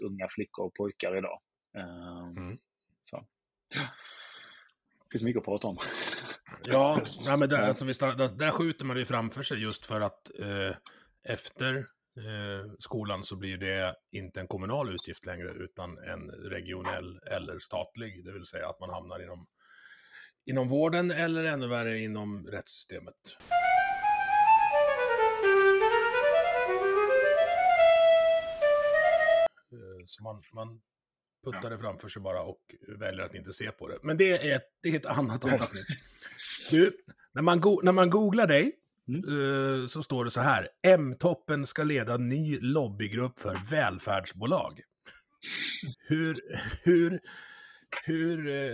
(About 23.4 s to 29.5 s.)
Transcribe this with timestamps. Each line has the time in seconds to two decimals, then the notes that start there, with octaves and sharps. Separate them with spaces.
23.51 F5
23.62 F#5
23.75 G5
24.03 G#5
24.18 G5
24.30 G#5
24.45 A5
24.58 G#5
24.72 D5
24.86 C#5
24.96 B4
25.08 A#4
25.17 A4
25.42 G4
25.56 G4
25.80 A4
25.90 A#4
26.01 A#4
26.12 B4
26.22 D5
26.32 E5
26.43 F5
26.53 B4
26.67 F#4
26.80 G4
26.95 G#4
27.08 C5
27.22 D5
27.35 E5
27.46 F5
27.56 F#5
27.67 F5
27.78 E5
28.61 D5
28.82 D5
28.93 D#5
29.03 F5
29.11 E5
29.18 D#5
29.26 E5